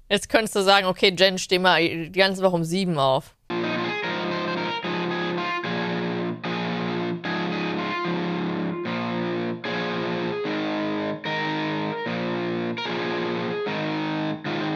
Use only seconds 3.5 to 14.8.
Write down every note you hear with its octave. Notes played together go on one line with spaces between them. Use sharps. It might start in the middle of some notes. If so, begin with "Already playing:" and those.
Already playing: A#2 F3
D#4
F4
G#4
G#2 F3 A#4
C5
C5
A#4
G#2 F3 G#4
G#4
F4
A#2 F3 G#4
A#2 F3 G#4
G#2 F3 G#4
G#4
F4
G#2 F3
A#2 F3
A#2 F3 G#4
G#2 D#3
G#2 D#3 A#4
A#2 F3
A#4
A#2 F3 G#4
G#2 D#3
G#2 D#3 F4
C4